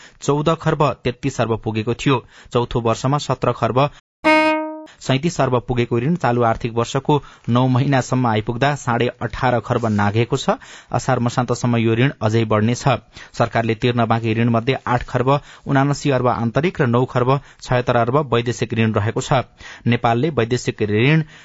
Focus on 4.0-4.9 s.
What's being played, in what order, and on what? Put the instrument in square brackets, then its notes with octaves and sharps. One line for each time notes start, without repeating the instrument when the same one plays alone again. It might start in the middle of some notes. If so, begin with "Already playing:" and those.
[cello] D#4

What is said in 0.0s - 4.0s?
चौध खर्ब तेत्तीस अर्ब पुगेको थियो। चौथो वर्षमा सत्र खर्ब